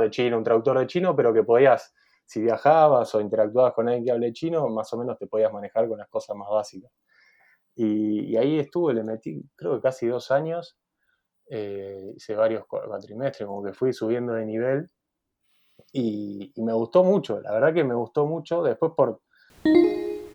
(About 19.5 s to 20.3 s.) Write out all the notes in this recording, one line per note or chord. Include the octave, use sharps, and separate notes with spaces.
D#4
F4
G#4